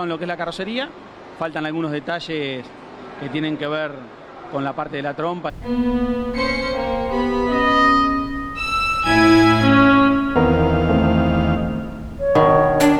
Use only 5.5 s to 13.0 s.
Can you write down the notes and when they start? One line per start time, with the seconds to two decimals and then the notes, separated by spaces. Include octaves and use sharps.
5.63 A#3 B3
6.35 C#4 C5 C#7
6.74 A#3 G5
7.10 B3 G4 B5
7.50 C#4 D#5
8.58 E6
9.05 A2 E4 G#5 G#6
9.62 C#4
10.36 E2 D#3 B3 C4 A#4 F5
10.90 A3 C4
12.19 C#5
12.35 B2 D#3
12.80 D4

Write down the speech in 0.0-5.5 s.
en lo que es la carrocería. Faltan algunos detalles que tienen que ver con la parte de la trompa,